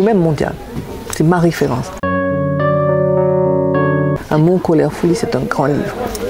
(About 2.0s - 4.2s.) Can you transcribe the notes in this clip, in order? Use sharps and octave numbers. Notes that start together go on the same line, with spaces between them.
F#2 C#5
D3
F#3 D5
F#3
F#3
F#2
D3 C#5